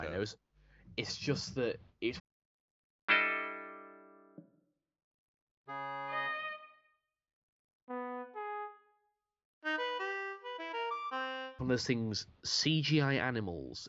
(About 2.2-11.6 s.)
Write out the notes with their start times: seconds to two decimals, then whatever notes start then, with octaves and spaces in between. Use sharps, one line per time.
3.09 G3 D4 E4 A4 D#5
5.68 C#3 G#4
6.10 D#5
7.89 B3
8.35 G#4
9.65 D#4
9.78 B4
9.99 G4
10.44 B4
10.59 E4
10.73 A#4
10.91 D6
11.12 C4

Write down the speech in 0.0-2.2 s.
rhinos. It's just that it's